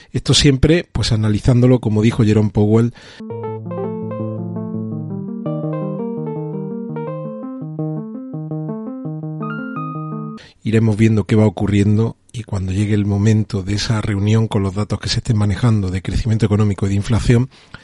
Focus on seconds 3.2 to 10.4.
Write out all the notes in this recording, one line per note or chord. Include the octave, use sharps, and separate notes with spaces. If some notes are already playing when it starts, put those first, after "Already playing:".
Already playing: A3
A2 A#4
A2 A4
F3
C5
G4
A3 A4
A2
C5
A2
F3
A3
A2
D#3
G3
A#3
D#3 D5
D#3
C5
G3
A#3 A#4
D#3
A4
D#3
G3 A#4
A#3
D#3
A#4
D#3 C5
A3
C4
D#3
D#3
A3
C4
D#3
D#3
A3
C4
D#3
D#3
A3 D#6
F6
C4
D#3 D#6
D#3
A3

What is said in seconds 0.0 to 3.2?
Esto siempre, pues analizándolo, como dijo Jerome Powell,